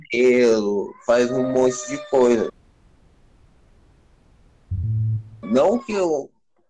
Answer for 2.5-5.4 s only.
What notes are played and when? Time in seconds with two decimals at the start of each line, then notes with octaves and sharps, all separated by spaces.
4.71 F#2
4.77 F2
4.83 A2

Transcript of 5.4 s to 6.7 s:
Não que, eu,